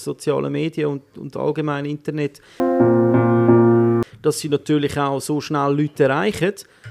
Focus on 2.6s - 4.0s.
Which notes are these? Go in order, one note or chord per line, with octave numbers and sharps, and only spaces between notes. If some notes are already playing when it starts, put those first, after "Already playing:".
Already playing: C4 F4
A#2
A#2
A#2